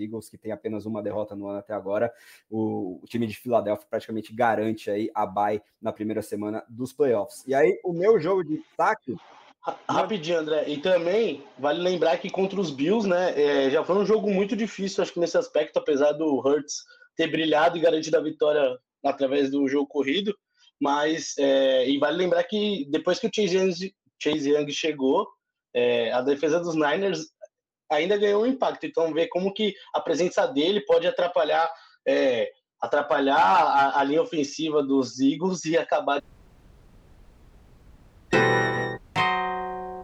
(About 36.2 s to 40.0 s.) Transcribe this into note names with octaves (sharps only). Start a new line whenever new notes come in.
B2 E3 G3 A4 B4 C5 A#6
F#3 C5 D#5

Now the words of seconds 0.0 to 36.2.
Eagles, que tem apenas uma derrota no ano até agora, o o, time de Filadélfia praticamente garante aí a bye na primeira semana dos playoffs. E aí, o meu jogo de destaque. Rapidinho, André. E também vale lembrar que contra os Bills, né? É, já foi um jogo muito difícil, acho que nesse aspecto, apesar do Hurts ter brilhado e garantido a vitória através do jogo corrido. Mas, é, e vale lembrar que depois que o Chase Young, Chase Young chegou, é, a defesa dos Niners ainda ganhou um impacto. Então, ver como que a presença dele pode atrapalhar é, atrapalhar a, a, linha ofensiva dos Eagles e acabar